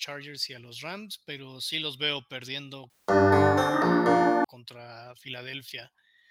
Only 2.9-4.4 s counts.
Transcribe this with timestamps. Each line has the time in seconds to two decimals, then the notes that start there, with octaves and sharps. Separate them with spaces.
3.09 G2 D4
3.33 D3
3.58 C4
3.74 D#4
3.82 A#1 D4
4.06 A#2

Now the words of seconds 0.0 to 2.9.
Chargers y a los Rams, pero sí los veo perdiendo